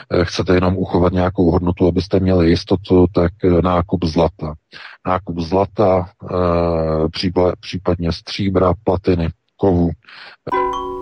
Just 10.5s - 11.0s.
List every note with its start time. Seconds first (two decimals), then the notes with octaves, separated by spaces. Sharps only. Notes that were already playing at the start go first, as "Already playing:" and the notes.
10.52 C#4 F#4 B4 B5
10.73 C#6